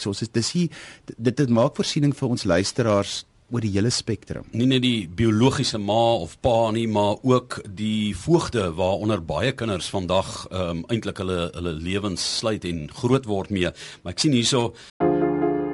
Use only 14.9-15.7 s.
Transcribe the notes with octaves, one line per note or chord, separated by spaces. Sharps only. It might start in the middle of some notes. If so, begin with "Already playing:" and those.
D2 D3 F3 F4 G#4
F4 G#4
F4 G#4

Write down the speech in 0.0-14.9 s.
So ons is dis hier dit dit maak voorsiening vir ons luisteraars oor die hele spektrum. Nie net die biologiese ma of pa nie, maar ook die voogte waaronder baie kinders vandag ehm um, eintlik hulle hulle lewens sluit en groot word mee. Maar ek sien hierso